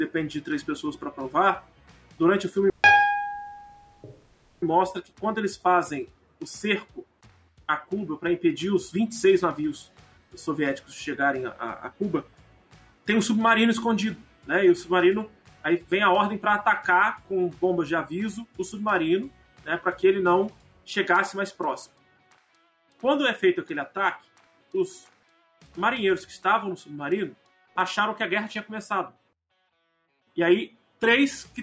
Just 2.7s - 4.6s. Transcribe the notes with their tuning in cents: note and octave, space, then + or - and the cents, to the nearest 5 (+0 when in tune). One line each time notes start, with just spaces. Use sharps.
G#5 -25